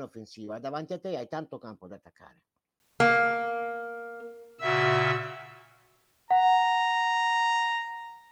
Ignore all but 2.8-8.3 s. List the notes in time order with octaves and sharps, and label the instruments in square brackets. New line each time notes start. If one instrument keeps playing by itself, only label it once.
[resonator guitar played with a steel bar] A#3
[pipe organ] A#2 C#3 E5 [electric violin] F#4 E6
[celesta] F#5 [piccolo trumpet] A#5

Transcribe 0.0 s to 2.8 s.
offensiva, davanti a te hai tanto campo da attaccare.